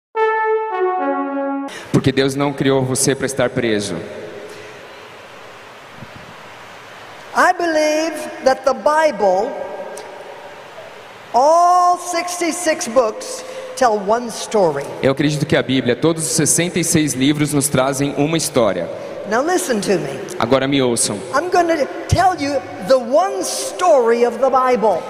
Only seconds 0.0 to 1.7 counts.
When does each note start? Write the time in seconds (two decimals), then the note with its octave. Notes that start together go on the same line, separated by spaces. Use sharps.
0.16 A4
0.71 F#4
0.99 C#4
1.28 C#4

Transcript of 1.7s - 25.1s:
Porque Deus não criou você para estar preso. I believe that the Bible, all 66 books, tell one story. Eu acredito que a Bíblia, todos os 66 livros, nos trazem uma história. Now listen to me. Agora me ouçam. I'm going to tell you the one story of the Bible.